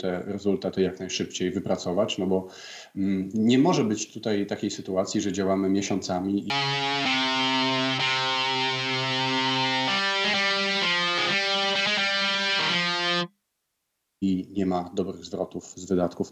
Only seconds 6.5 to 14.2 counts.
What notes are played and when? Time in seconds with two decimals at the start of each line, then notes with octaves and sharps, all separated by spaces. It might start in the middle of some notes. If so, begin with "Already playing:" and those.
Already playing: C#3
7.05 C3
8.00 C3
9.88 G3
10.24 G#3
10.34 G3
10.82 F3
11.17 G#3
11.28 G3
11.76 G3
11.87 G#3
11.98 G3
12.59 D#3
12.69 F3